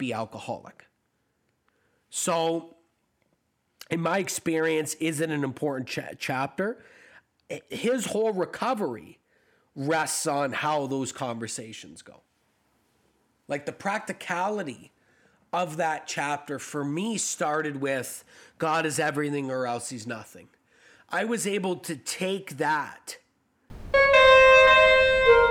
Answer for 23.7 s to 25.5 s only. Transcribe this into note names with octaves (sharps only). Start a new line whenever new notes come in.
C#5
C5 D#5
C5
A#4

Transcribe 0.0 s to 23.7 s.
be alcoholic. So, in my experience, is it an important ch- chapter? His whole recovery rests on how those conversations go. Like the practicality of that chapter for me started with God is everything or else he's nothing. I was able to take that.